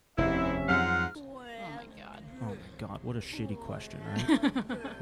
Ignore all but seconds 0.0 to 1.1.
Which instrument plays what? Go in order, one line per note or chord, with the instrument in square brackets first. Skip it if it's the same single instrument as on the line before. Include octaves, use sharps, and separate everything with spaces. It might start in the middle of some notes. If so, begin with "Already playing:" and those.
[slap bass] F1 D#2 [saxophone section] G#2 E4 [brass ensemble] C3 C#4 E5
[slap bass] F2 F#3 [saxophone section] G#2 F4 F#5 [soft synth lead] F6